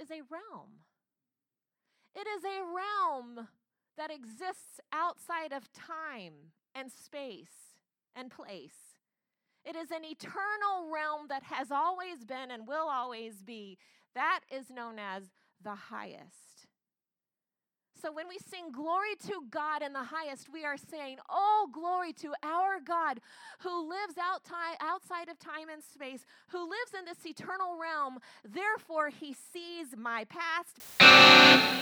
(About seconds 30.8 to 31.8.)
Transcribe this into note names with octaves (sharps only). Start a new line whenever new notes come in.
F#3 C4 D4